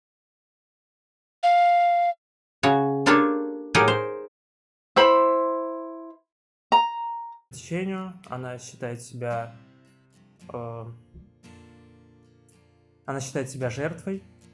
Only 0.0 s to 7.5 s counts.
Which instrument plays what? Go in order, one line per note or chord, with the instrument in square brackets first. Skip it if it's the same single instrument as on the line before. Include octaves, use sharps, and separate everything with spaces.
[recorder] F5
[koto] C#3 F#4 C#5
A#3 D4 F4 G4 A4 C#5
A2 F#3 D#4 G4 G#4 A#4
C5
[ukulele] E4 C5 B5
A#5